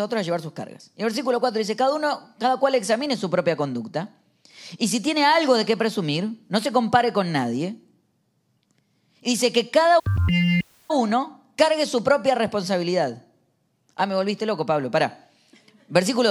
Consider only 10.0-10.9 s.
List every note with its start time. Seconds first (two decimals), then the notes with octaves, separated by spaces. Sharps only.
10.06 G2
10.17 F2
10.29 F3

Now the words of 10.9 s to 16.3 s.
uno cargue su propia responsabilidad. Ah, me volviste loco, Pablo, pará. Versículo